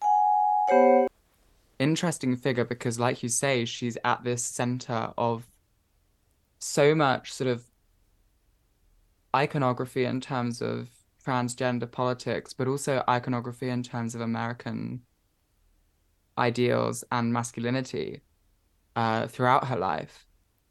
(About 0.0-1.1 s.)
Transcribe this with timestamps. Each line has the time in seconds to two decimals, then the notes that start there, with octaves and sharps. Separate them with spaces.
0.02 F#5 G#5
0.67 B3 G4 C5 C#5 F#5